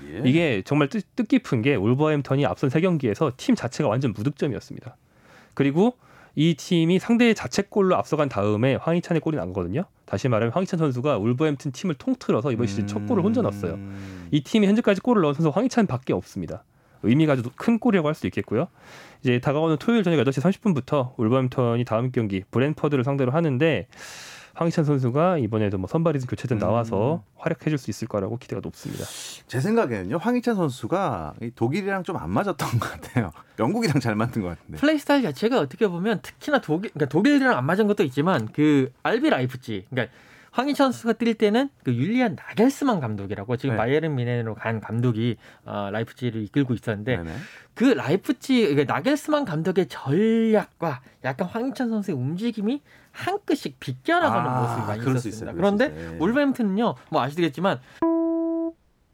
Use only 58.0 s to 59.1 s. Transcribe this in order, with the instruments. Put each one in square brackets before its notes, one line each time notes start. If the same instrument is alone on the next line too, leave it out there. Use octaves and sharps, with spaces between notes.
[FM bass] E4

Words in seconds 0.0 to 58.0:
예. 이게 정말 뜻, 뜻깊은 게 울버햄턴이 앞선 세 경기에서 팀 자체가 완전 무득점이었습니다. 그리고 이 팀이 상대의 자책골로 앞서간 다음에 황희찬의 골이 난 거거든요. 다시 말하면 황희찬 선수가 울버햄튼 팀을 통틀어서 이번 시즌 첫 골을 혼자 넣었어요. 음. 이 팀이 현재까지 골을 넣은 선수 황희찬밖에 없습니다. 의미가 아주 큰 골이라고 할 수 있겠고요. 이제 다가오는 토요일 저녁 8시 30분부터 울버햄턴이 다음 경기 브렌트퍼드를 상대로 하는데 황희찬 선수가 이번에도 뭐 선발이든 교체든 나와서 음. 활약해줄 수 있을 거라고 기대가 높습니다. 제 생각에는요, 황희찬 선수가 독일이랑 좀 안 맞았던 것 같아요. 영국이랑 잘 맞는 것 같은데. 플레이 스타일 자체가 어떻게 보면 특히나 독일, 그러니까 독일이랑 안 맞은 것도 있지만 그 RB 라이프치히, 그러니까 황희찬 선수가 뛸 때는 그 율리안 나겔스만 감독이라고 지금 네. 바이에른 미넨으로 간 감독이 어, 라이프치히를 이끌고 있었는데 네네. 그 라이프치히 그 나겔스만 감독의 전략과 약간 황희찬 선수의 움직임이 한 끗씩 비껴나가는 아, 모습이 많이 그럴 수 있었습니다. 그런데. 예. 울버햄튼은요, 뭐 아시겠지만